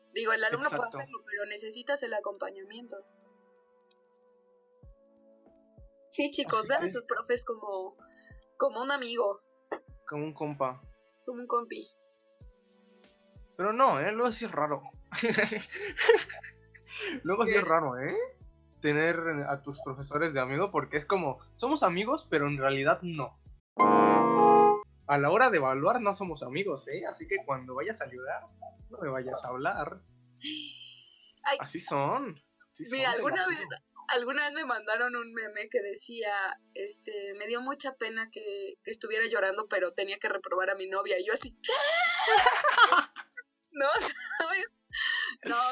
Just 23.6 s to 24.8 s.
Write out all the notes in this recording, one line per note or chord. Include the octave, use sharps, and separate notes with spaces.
G#2 C#3 E3 A#3 C6
G#4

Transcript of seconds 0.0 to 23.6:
Digo, el alumno puede hacerlo, pero necesitas el acompañamiento. Sí, chicos, Así vean a que- sus profes como, como un amigo, Como un compa. como un compi. Pero no, ¿eh? Luego sí es raro. Luego sí ¿Qué? es raro, ¿eh? Tener a tus profesores de amigo porque es como, somos amigos, pero en realidad no.